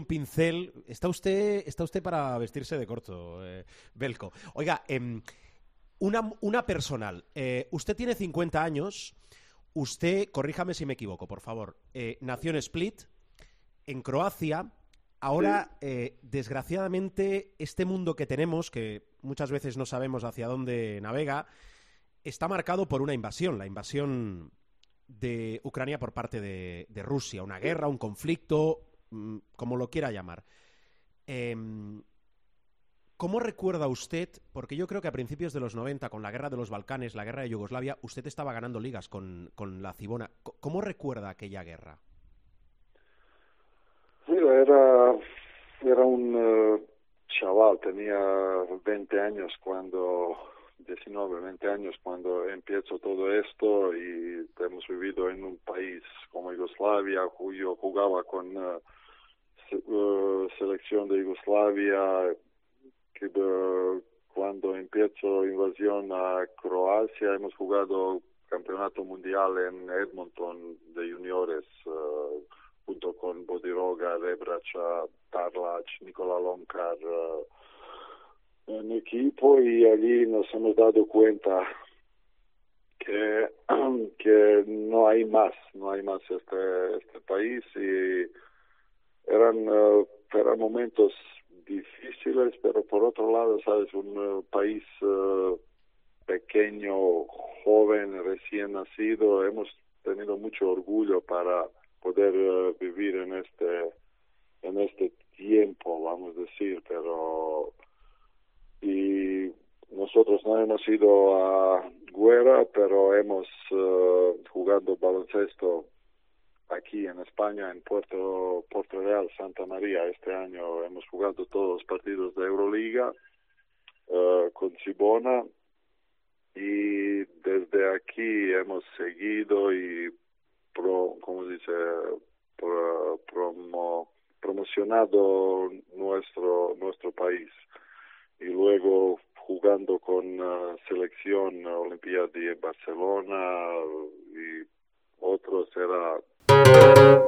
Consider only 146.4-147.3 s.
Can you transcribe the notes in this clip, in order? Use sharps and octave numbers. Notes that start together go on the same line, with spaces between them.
C#3
C3
D#3
C#3
C#3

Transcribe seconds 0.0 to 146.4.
pincel, está usted, está usted para vestirse de corto, eh, Belco. Oiga, em, una, una, personal. Eh, usted tiene 50 años. Usted, corríjame si me equivoco, por favor. Eh, nació en Split, en Croacia. Ahora, desgraciadamente, este mundo que tenemos, que muchas veces no sabemos hacia dónde navega, está marcado por una invasión, la invasión de Ucrania por parte de, Rusia, una guerra, un conflicto, mm, como lo quiera llamar. Em, ¿Cómo recuerda usted, porque yo creo que a principios de los 90, con la guerra de los Balcanes, la guerra de Yugoslavia, usted estaba ganando ligas con, la Cibona. ¿Cómo recuerda aquella guerra? era, era un eh, chaval, tenía 20 años cuando 19, 20 años cuando empiezo todo esto y hemos vivido en un país como Yugoslavia, yo jugaba con uh, selección de Yugoslavia, que uh, cuando empiezo invasión a Croacia hemos jugado campeonato mundial en Edmonton de juniores uh, junto con Bodiroga, Rebracha, Tarlac, Nikola Lonkar, en equipo y allí nos hemos dado cuenta que, que no hay más, no hay más este, este país y eran, uh, eran momentos difíciles, pero por otro lado, sabes, un uh, país uh, pequeño, joven, recién nacido, hemos tenido mucho orgullo para poder vivir en este en este tiempo, vamos a decir, pero y nosotros no hemos ido a Guerra, pero hemos jugado baloncesto aquí en España, en Puerto, Puerto Real, Santa María. Este año hemos jugado todos los partidos de Euroliga uh, con Cibona y desde aquí hemos seguido y, pro, como dice, promo, promocionado nuestro, nuestro país y luego jugando con uh, selección Olimpiada de Barcelona y otros era